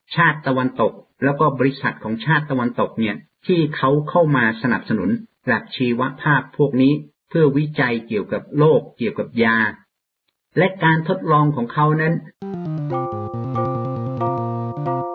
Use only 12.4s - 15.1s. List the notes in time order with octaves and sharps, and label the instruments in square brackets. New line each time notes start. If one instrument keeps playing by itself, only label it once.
[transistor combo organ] G3
F3
D#3
D3
[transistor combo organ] C3 [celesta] F4 C5 G5 D6
[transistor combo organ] G#2
A#2
C3
[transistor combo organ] A#2 [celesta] F4 C5 G5 D6
[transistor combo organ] C3
A#2
C3
A#2
C3
[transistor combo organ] A#2 [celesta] F4 C5 F5 A#5 D6
[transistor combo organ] C3
A#2
D3
[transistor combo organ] C3 [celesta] F4 C5 F5 A#5 D6